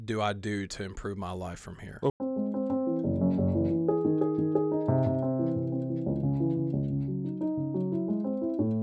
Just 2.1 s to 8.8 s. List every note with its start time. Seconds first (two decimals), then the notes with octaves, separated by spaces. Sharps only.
2.20 C4
2.36 G#3
2.54 C4
2.70 C4
2.86 E3
3.04 F#1
3.21 F#2
3.38 F#1
3.55 E3
3.70 E3
3.88 G#4
4.05 D#3
4.21 G#4
4.38 D#3
4.55 G#4
4.72 D#4
4.88 C3
5.06 C3
5.22 C4
5.39 E3
5.56 C3
5.72 C4
5.89 E3
6.06 C#2
6.23 C#3
6.40 E3
6.56 C#3
6.73 C#2
6.90 C#3
7.08 F#3
7.24 D#4
7.41 D#4
7.57 C#3
7.74 F#3
7.92 E4
8.08 G#3
8.24 C4
8.41 E4
8.59 A2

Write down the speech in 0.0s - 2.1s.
do I do to improve my life from here? Well,